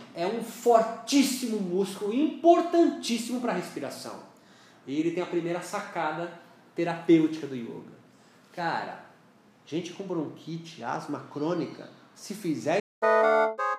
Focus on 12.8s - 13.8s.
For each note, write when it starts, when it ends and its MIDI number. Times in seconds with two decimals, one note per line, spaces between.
13.03 13.49 57
13.03 13.21 71
13.03 13.21 75
13.23 13.44 62
13.23 13.44 77
13.23 13.44 78
13.59 13.73 68
13.59 13.73 72
13.59 13.73 73